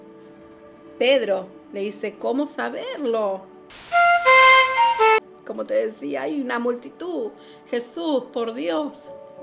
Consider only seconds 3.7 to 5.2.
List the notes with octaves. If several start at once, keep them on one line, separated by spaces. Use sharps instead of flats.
F5
C5
A#5
A4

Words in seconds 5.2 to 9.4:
Como te decía, hay una multitud. Jesús, por Dios.